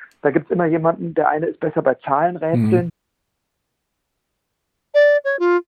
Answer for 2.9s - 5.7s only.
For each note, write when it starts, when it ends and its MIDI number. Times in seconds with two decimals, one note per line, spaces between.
4.94 5.17 74
5.25 5.39 73
5.39 5.57 65